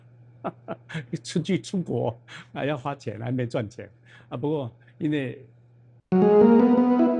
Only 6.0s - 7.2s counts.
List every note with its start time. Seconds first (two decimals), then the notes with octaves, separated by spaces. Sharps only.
6.12 F#3
6.22 G#3
6.41 A#3
6.60 B3
6.77 B3
6.99 E4